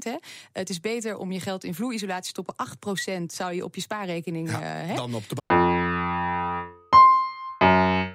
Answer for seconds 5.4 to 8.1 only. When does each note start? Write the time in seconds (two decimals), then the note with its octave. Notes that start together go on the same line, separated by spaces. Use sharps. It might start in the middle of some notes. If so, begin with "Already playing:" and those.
5.50 F2
6.93 C6
7.61 F#2